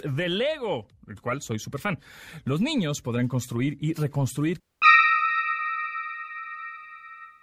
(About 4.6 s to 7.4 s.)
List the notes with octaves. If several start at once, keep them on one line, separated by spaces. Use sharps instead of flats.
D#6 E6 A#6 D7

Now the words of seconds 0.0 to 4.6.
de Lego, el cual soy súper fan. Los niños podrán construir y reconstruir